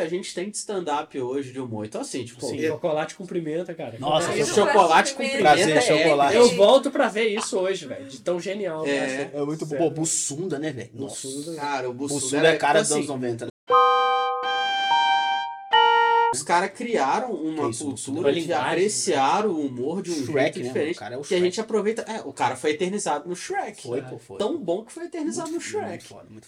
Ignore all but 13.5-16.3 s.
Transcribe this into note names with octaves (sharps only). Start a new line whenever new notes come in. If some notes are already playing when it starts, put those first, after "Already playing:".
B4 G5 C6 D#6
G5
A#5
A#4 A5 A#6 F#7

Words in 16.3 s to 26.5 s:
Os caras criaram uma cultura de linguagem, apreciar o humor de um Shrek, jeito né, diferente. o cara é o que a Shrek. gente aproveita. É, o cara foi eternizado no Shrek. Foi, pô, foi. Tão bom que foi eternizado Muito no Shrek. Muito foda, muito foda.